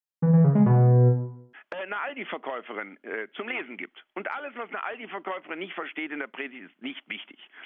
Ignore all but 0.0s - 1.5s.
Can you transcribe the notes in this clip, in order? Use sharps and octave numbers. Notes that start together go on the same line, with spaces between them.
E3
E3
C#3
G#3
B2